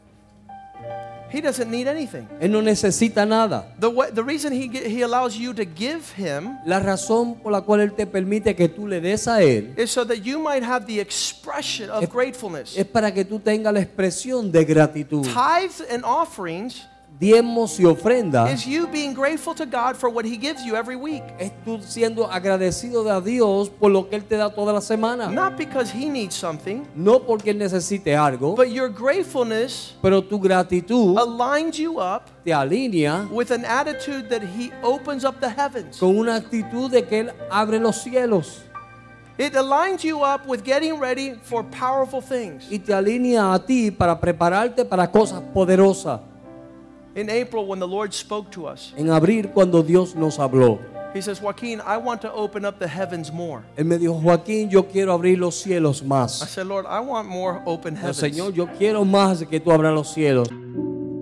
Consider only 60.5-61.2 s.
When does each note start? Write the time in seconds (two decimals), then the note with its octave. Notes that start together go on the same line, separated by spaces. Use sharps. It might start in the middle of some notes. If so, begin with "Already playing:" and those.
Already playing: B2
60.74 F#3 D4